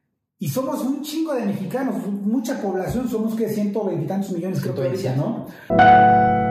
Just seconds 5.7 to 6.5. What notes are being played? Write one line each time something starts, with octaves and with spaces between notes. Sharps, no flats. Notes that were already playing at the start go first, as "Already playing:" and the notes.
Already playing: A2 F#3 B3 E5
F#5 F#6